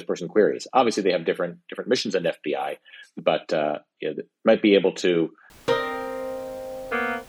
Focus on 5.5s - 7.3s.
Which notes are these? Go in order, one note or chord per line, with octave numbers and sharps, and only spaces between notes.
C4 A#4 D#5
A#3 B3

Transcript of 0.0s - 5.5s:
person queries. Obviously, they have different different missions than FBI, but uh, you know, might be able to